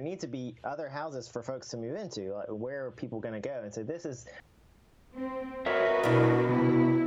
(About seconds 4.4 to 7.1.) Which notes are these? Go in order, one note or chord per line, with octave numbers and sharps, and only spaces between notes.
C4
F#4 A#4 B4 C#5 D#5 E5
B2 D4 E4 A#4
C3 B3 E4